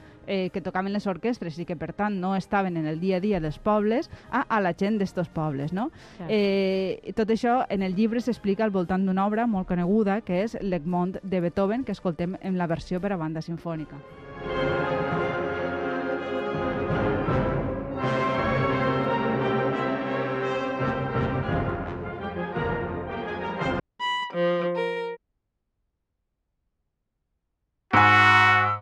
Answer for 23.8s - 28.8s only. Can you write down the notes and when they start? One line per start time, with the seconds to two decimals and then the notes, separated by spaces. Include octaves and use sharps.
24.01 B5
24.35 F3
24.76 A#4
27.93 G#2 F#4 G#5 E6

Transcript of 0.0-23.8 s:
eh, que tocaven les orquestres i que per tant no estaven en el dia a dia dels pobles a, a la gent d'estos pobles no? Eh, tot això en el llibre s'explica al voltant d'una obra molt coneguda que és l'Egmont de Beethoven que escoltem en la versió per a banda sinfònica